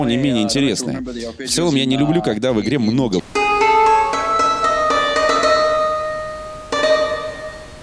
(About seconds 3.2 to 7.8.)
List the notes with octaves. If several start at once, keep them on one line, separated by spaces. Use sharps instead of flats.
G#4
A4
C#5
E5
E5
D#5
D5
D#5
E5
D#5
D5
D#5